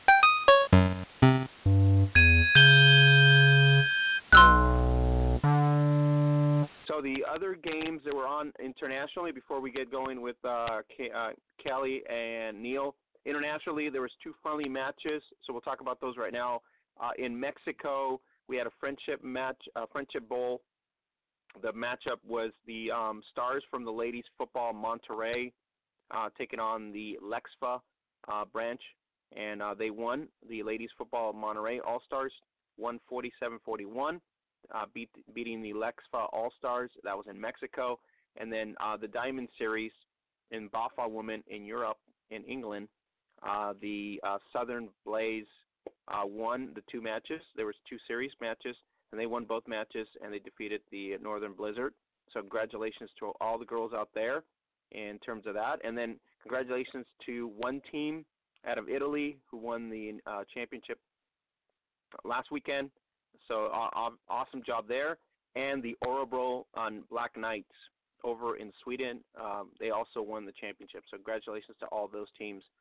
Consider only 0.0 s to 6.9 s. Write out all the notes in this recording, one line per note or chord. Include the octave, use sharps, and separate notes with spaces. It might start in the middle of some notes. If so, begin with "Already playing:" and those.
G5
D#6
C#5
F#2
C3
G2
E2 G#6 D#7
C#3 G6 D#7 G7
B1 C6 E6 F#6
D3